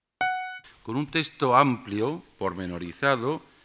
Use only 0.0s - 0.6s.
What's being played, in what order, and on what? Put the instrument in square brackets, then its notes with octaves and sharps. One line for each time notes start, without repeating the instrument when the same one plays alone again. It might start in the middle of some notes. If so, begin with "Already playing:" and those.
[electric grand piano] F#5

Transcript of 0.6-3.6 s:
con un texto amplio, pormenorizado,